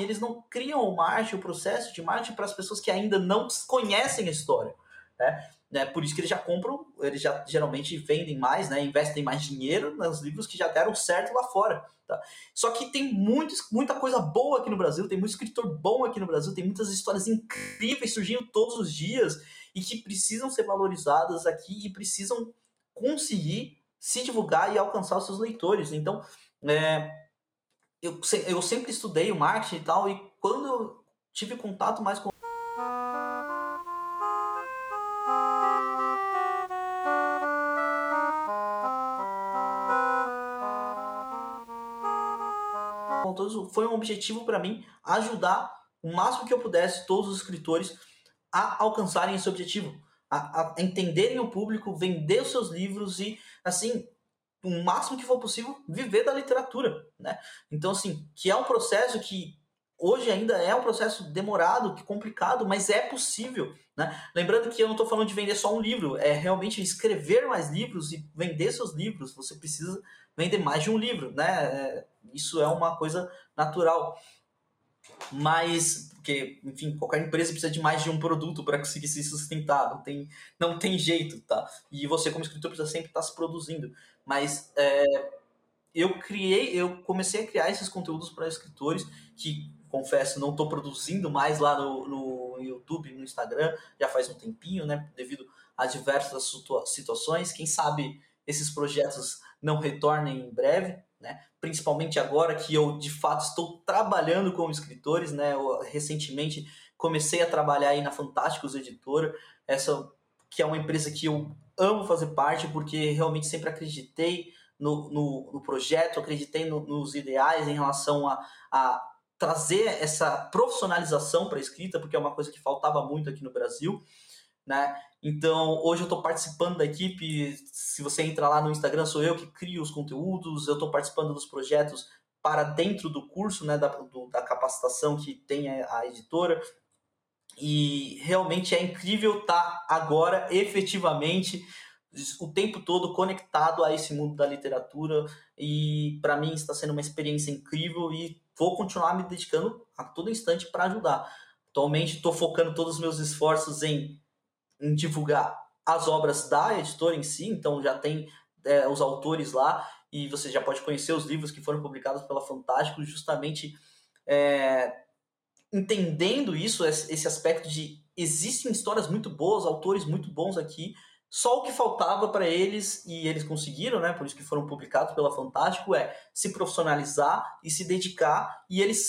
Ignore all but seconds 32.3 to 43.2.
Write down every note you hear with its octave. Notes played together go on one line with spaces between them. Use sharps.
A#4
B3
D4
F4
F4
G#4
C5
G#4
C4
G4
G4
F#4
F#4
D4
D4
E5
D#4
G#3
C4
G3
C4
B4
B3
G#3
C4
A#3
A#3
G#4
G#4
G#3
C#4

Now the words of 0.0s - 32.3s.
e eles não criam o marketing, o processo de marketing para as pessoas que ainda não conhecem a história, né? É por isso que eles já compram, eles já geralmente vendem mais, né? Investem mais dinheiro nos livros que já deram certo lá fora. Tá? Só que tem muitos, muita coisa boa aqui no Brasil, tem muito escritor bom aqui no Brasil, tem muitas histórias incríveis surgindo todos os dias e que precisam ser valorizadas aqui e precisam conseguir se divulgar e alcançar os seus leitores. Então, é, eu, eu sempre estudei o marketing e tal, e quando eu tive contato mais com